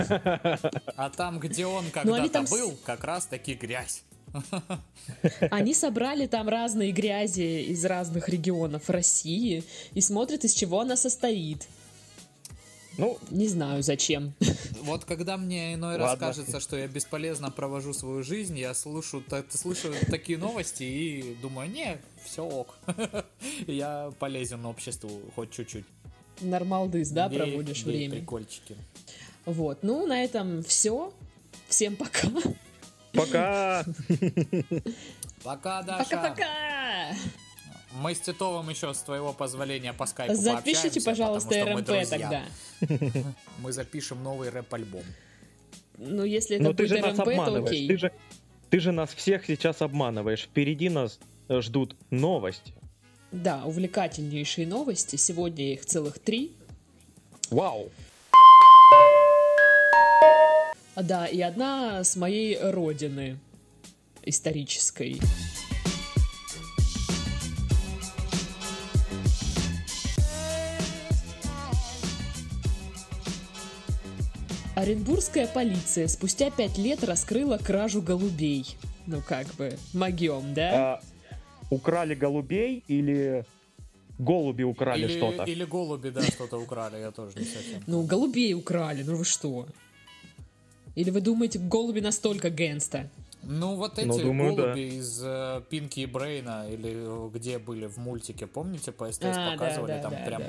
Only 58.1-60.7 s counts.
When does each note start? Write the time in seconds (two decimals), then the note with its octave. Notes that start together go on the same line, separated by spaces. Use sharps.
58.34 C6
58.62 C6
58.92 D5
59.58 G#6
59.93 A#5
60.22 D#5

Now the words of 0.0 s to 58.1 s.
А там, где он Ну, когда-то там был, как раз таки грязь. Они собрали там разные грязи из разных регионов России и смотрят, из чего она состоит. Ну, Не знаю, зачем. Вот когда мне иной раз Ладно. кажется, что я бесполезно провожу свою жизнь, я слышу, та- слышу такие новости и думаю, не, все ок. Я полезен обществу хоть чуть-чуть. Нормалдыс, да, проводишь время. Прикольчики. Вот, ну, на этом все. Всем пока. пока. Пока, Даша. Пока-пока. Мы с Титовым еще, с твоего позволения, по скайпу Запишите, пожалуйста, потому что мы РМП друзья. тогда. Мы запишем новый рэп-альбом. Ну, если это Но ты будет же нас РМП, то обманываешь. окей. Ты же, ты же нас всех сейчас обманываешь. Впереди нас э, ждут новости. Да, увлекательнейшие новости. Сегодня их целых три. Вау.